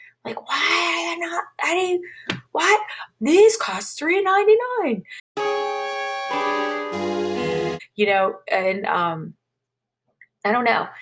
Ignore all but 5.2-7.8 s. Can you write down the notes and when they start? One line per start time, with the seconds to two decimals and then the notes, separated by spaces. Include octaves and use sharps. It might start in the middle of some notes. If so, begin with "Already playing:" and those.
5.37 G#4 C#5 G5
6.31 D4 G4 G#4 B4
6.92 G2 F4 G#4
7.34 E2 D#3 B3 C6